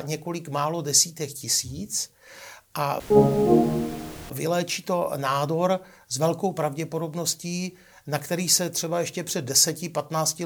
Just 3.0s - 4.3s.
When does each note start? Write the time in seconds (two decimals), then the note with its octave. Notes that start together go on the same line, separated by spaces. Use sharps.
3.11 D#2 C#3 G#3 G#4
3.45 D#2 D#3 A#3 F4